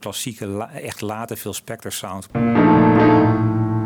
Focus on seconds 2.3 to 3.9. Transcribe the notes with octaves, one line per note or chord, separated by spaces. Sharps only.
A#2
F3 A3 D#4
A#2
F3 A3 D#4
A2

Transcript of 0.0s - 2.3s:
klassieke, la- echt late Phil Spector sound.